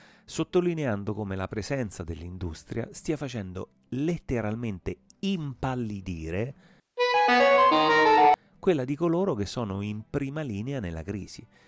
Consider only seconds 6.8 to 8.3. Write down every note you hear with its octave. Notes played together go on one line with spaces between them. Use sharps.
B4
G#5
B3
C#5
C6
D#3
A#4
A4
F#5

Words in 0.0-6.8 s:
sottolineando come la presenza dell'industria stia facendo letteralmente impallidire